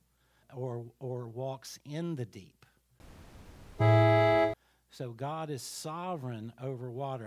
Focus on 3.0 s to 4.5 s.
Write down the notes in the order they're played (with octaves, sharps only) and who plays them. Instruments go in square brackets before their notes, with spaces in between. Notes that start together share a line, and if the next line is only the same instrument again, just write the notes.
[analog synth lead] A2 [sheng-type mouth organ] E4 G#4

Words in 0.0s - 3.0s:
or, or walks in the deep.